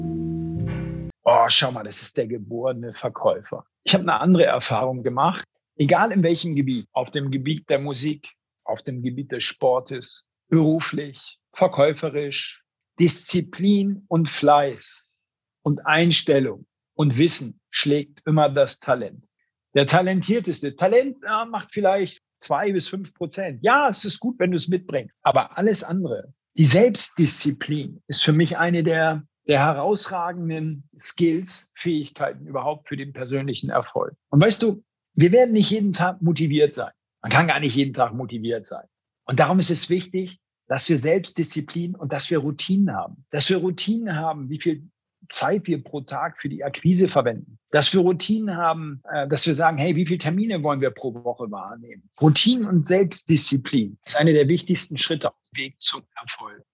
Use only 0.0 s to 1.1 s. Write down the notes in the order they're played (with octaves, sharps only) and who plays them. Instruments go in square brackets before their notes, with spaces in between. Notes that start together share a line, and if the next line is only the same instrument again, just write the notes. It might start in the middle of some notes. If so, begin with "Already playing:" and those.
Already playing: [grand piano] E2 E3 A#3 F4
C2 C3 E3 G3 C4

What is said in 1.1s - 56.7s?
oh, schau mal, das ist der geborene Verkäufer. Ich habe eine andere Erfahrung gemacht, egal in welchem Gebiet, auf dem Gebiet der Musik, auf dem Gebiet des Sportes, beruflich, verkäuferisch, Disziplin und Fleiß und Einstellung und Wissen schlägt immer das Talent. Der talentierteste Talent ja, macht vielleicht zwei bis fünf Prozent. Ja, es ist gut, wenn du es mitbringst. Aber alles andere, die Selbstdisziplin ist für mich eine der, der herausragenden Skills, Fähigkeiten überhaupt für den persönlichen Erfolg. Und weißt du, wir werden nicht jeden Tag motiviert sein. Man kann gar nicht jeden Tag motiviert sein. Und darum ist es wichtig, dass wir Selbstdisziplin und dass wir Routinen haben. Dass wir Routinen haben, wie viel Zeit wir pro Tag für die Akquise verwenden. Dass wir Routinen haben, äh, dass wir sagen, hey, wie viele Termine wollen wir pro Woche wahrnehmen? Routinen und Selbstdisziplin ist einer der wichtigsten Schritte auf dem Weg zum Erfolg.